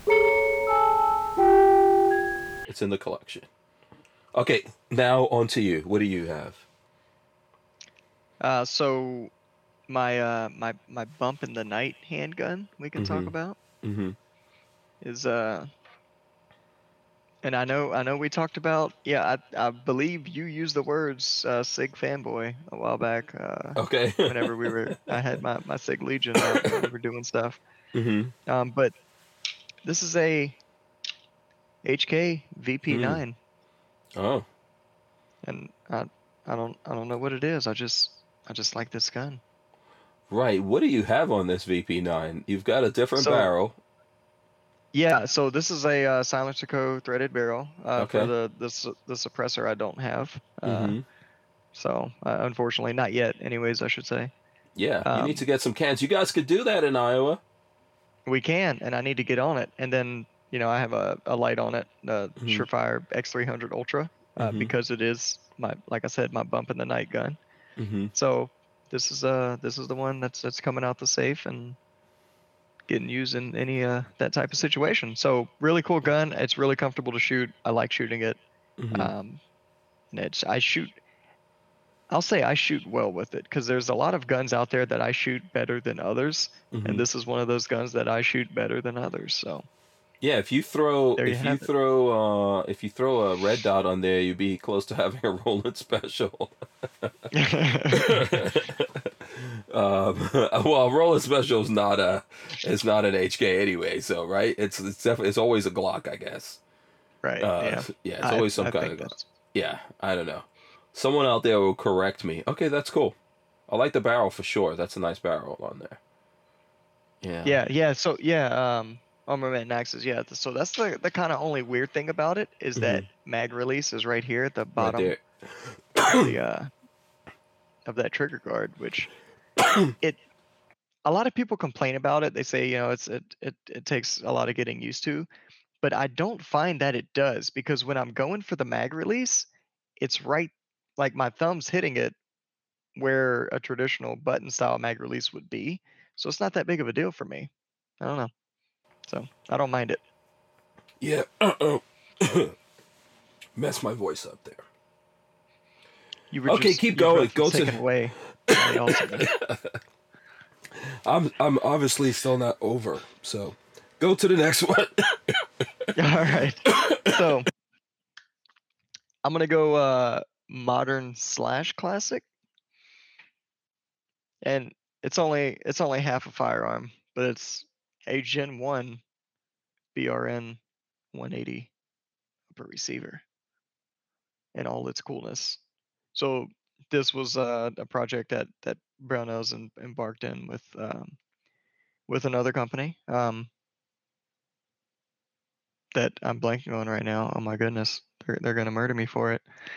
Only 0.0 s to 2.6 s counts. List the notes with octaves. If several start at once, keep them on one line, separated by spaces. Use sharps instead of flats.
G#4 A4 C#5 A#5 C#7
G#5 A5 E6
F4 G4 G5
G#6